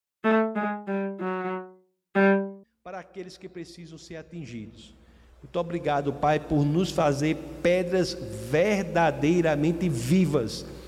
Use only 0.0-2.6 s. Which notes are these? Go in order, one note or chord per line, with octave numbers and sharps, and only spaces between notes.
A3
G#3
G3
F#3
G3